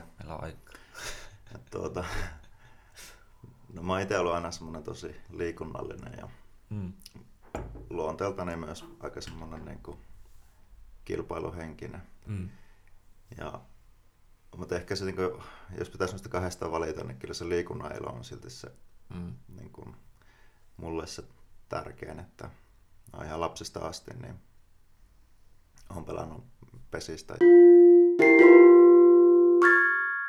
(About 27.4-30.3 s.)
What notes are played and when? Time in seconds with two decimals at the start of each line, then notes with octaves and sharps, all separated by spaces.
27.41 F4
28.19 E4 G4 A#4 G5 C7
28.39 F4 G4 B4 C6
29.62 C#6 F6 G#6 A6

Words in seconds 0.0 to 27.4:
haittaa, Meillä on aikaa. Et tuota, no mä itse ollut aina semmoinen tosi liikunnallinen ja Mm. luonteeltani myös aika semmoinen niin kuin kilpailuhenkinen. Mm. Ja, mutta ehkä se, niin kuin, jos pitäisi noista kahdesta valita, niin kyllä se liikunnan ilo on silti se Mm. niin kuin, mulle se tärkein, että no ihan lapsesta asti niin olen pelannut pesistä